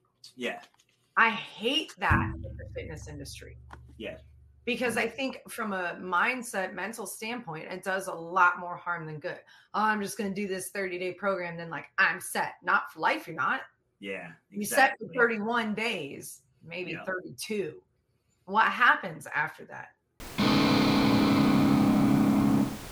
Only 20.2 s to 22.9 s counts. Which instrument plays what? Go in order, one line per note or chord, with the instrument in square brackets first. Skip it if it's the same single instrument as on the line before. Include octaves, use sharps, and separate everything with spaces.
[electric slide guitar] G#3 A3 B3 C#4 D#4 A4